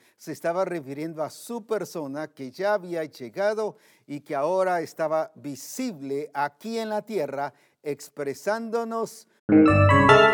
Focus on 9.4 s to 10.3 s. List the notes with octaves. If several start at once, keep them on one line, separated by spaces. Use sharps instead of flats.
G#2 D#3
G1 D5 E6
C2 C#3 C#5 B5
G#3 A4 E5 F6 A6